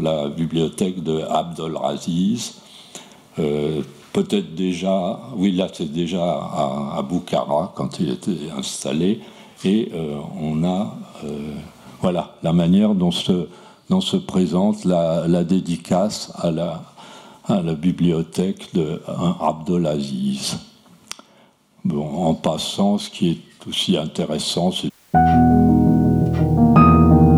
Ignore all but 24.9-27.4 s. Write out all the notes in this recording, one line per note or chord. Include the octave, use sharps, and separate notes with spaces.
E2 F#5
B2
G#3
D#4
E2
B2
E2
D#3
A#3
E2 D#6
E2
D#3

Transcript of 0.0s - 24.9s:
la bibliothèque de Abdul Aziz peut-être déjà, oui, là c'est déjà à, à, quand il était installé, et euh, on a, euh, voilà, la manière dont se, présente la, dédicace à la, bibliothèque de Abdelaziz. Bon, en passant, ce qui est aussi intéressant, c'est